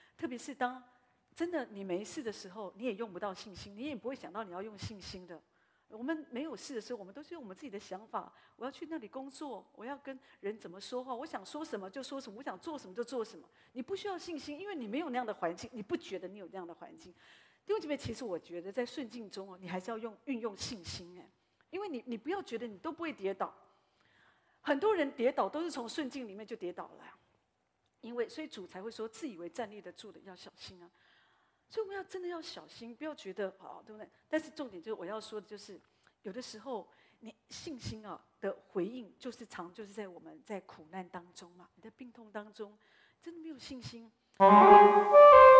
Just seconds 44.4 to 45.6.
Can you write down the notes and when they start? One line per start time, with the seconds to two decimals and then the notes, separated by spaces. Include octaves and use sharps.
44.41 G3
44.49 G#3
44.62 G4
44.68 G#4
45.14 D5
45.33 C5